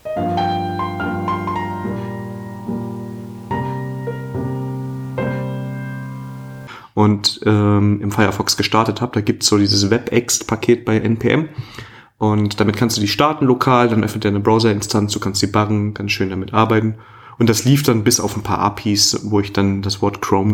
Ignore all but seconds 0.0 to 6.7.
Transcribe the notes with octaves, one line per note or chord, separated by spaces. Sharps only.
D#5
G2 F3 A#3 F5
G5
C6
G2 F3 A#3 F6
C6
C6
A#5
A#2 G3 A#3
A#2 G3 A#3
C3 G3 A#3 A#5
A#4
C3 G3 A#3
C3 G3 A#3 C5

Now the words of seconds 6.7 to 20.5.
und ähm, im Firefox gestartet habe. Da gibt's so dieses WebExt-Paket bei NPM. Und damit kannst du die starten lokal, dann öffnet er eine Browser-Instanz, du kannst die buggen, ganz schön damit arbeiten. Und das lief dann bis auf ein paar APIs, wo ich dann das Wort Chrome